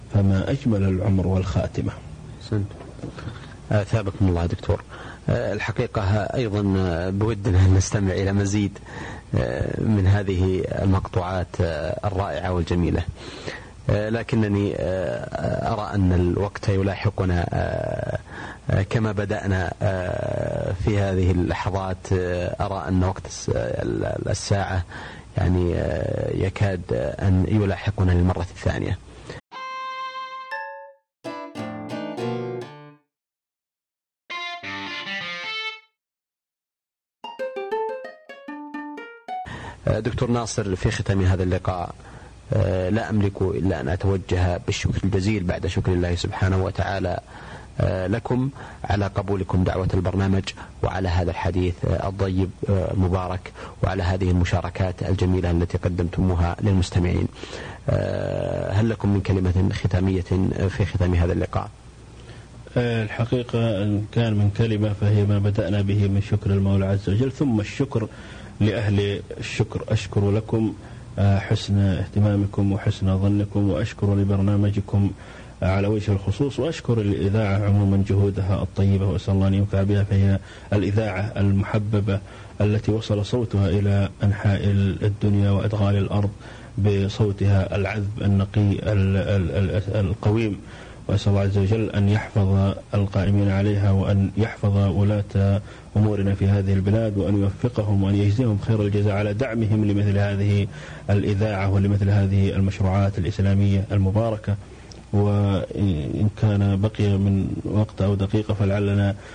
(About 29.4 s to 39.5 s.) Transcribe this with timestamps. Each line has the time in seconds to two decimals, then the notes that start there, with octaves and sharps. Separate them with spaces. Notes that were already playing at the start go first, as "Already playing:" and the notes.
29.52 C5
30.51 C#5 A5 A6
31.24 D4 E4 B4
31.55 F2 A2 D4
31.89 E3 A3 D4 D#4
32.17 B2 D3 F3 A#3 F4 F#4
32.61 D3
34.31 F5 C6
34.63 G2
34.86 D4 F4
35.07 G3
35.21 F3
35.43 A4
37.24 A#5
37.39 C5
37.56 G4
37.71 A4
37.89 C5
38.04 D#5
38.29 C#5
38.48 D4
38.74 D4
38.97 A#4
39.28 F#5